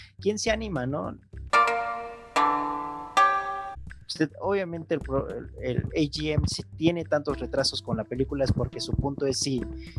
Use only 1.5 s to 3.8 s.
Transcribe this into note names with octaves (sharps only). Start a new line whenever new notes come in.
A#3 F4 D5
A#3
D3 E3
G4 C#5